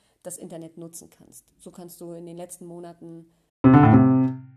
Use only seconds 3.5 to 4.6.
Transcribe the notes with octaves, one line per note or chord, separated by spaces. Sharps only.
C3
D3
A2
C3